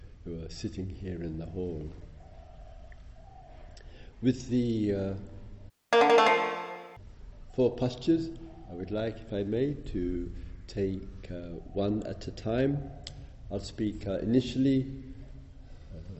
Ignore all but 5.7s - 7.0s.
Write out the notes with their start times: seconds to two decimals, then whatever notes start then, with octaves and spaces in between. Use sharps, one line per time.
5.93 A#3
6.01 D3
6.09 A#3
6.18 A3
6.26 F3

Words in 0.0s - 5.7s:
who are sitting here in the hall. With the uh,